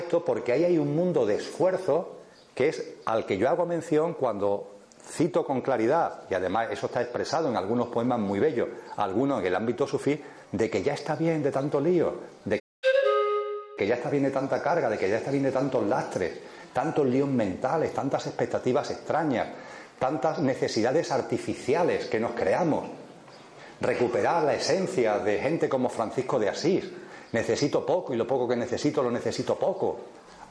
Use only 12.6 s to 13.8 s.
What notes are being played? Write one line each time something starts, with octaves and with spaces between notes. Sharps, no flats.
C5
C#5
G#4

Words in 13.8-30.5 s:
que ya está bien de tanta carga, de que ya está bien de tantos lastres, tantos líos mentales, tantas expectativas extrañas, tantas necesidades artificiales que nos creamos. Recuperar la esencia de gente como Francisco de Asís. Necesito poco y lo poco que necesito lo necesito poco.